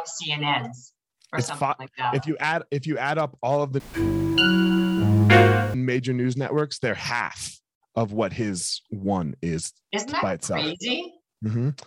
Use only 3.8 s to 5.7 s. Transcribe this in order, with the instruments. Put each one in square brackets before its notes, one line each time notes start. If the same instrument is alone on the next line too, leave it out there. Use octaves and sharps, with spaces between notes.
[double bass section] G1 [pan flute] E4
[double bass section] F#3 [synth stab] F6 F#6
[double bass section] G#2
[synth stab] A#3 F4 F#4 [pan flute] C5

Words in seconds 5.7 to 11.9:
major news networks they're half of what his one is Isn't by itself crazy Mm-hmm.